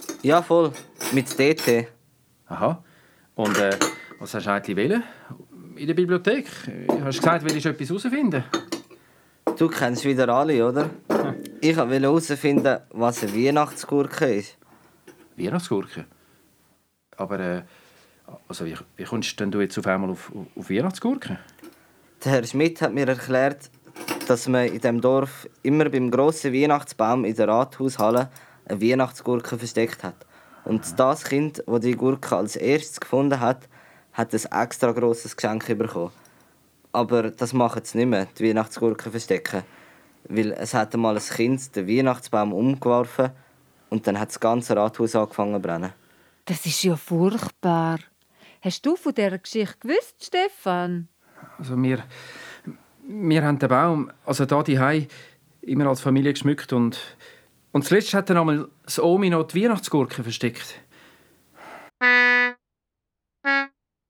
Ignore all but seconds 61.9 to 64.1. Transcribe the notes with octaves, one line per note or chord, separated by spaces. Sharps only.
B3
C#4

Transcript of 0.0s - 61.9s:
Ja, voll. Mit DT. Aha. Und äh, was hast du eigentlich wollen? In der Bibliothek? Du hast gesagt, willst du etwas herausfinden? Du kennst wieder alle, oder? Ich wollte herausfinden, was eine Weihnachtsgurke ist. Weihnachtsgurke. Aber äh, also wie, wie kommst denn du jetzt auf einmal auf, auf Weihnachtsgurke? Der Herr Schmidt hat mir erklärt, dass man in dem Dorf immer beim grossen Weihnachtsbaum in der Rathaushalle eine Weihnachtsgurke versteckt hat. Und das Kind, das die Gurke als erstes gefunden hat, hat ein extra grosses Geschenk bekommen. Aber das machen sie nicht mehr, die Weihnachtsgurken verstecken. Weil es hat einmal ein Kind den Weihnachtsbaum umgeworfen und dann hat das ganze Rathaus angefangen zu brennen. Das ist ja furchtbar. Hast du von dieser Geschichte gewusst, Stefan? Also wir, wir haben den Baum, also da die immer als Familie geschmückt und und zuletzt hat dann einmal das Omi noch die Weihnachtsgurke versteckt.